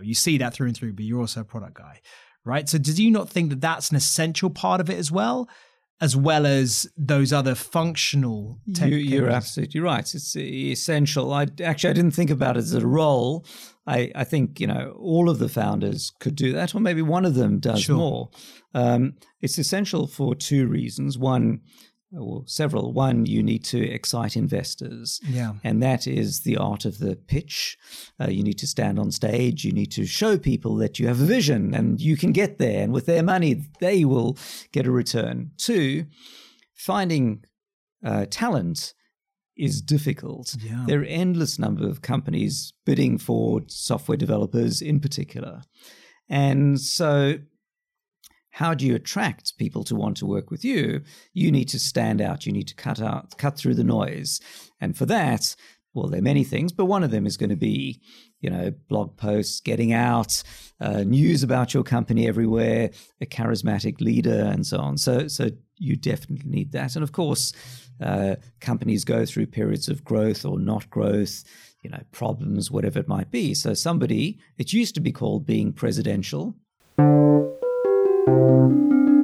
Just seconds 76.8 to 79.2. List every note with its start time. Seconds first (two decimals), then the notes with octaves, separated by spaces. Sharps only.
76.98 D3 C5
77.62 B4
77.85 G4
78.05 F#4
78.27 C3 E4
78.49 C4
78.70 D4
78.91 C4
79.07 D4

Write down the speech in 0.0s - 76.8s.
You see that through and through, but you're also a product guy, right? So, did you not think that that's an essential part of it as well? As well as those other functional, you, are absolutely right. It's essential. I actually I didn't think about it as a role. I, I think you know all of the founders could do that, or maybe one of them does sure. more. Um, it's essential for two reasons. One, or several. One, you need to excite investors. Yeah. And that is the art of the pitch. Uh, you need to stand on stage. You need to show people that you have a vision and you can get there. And with their money, they will get a return. Two, finding uh, talent is difficult. Yeah. There are endless number of companies bidding for software developers in particular. And so how do you attract people to want to work with you? You need to stand out. You need to cut out, cut through the noise. And for that, well, there are many things, but one of them is going to be, you know, blog posts, getting out, uh, news about your company everywhere, a charismatic leader, and so on. So, so you definitely need that. And of course, uh, companies go through periods of growth or not growth, you know, problems, whatever it might be. So somebody, it used to be called being presidential.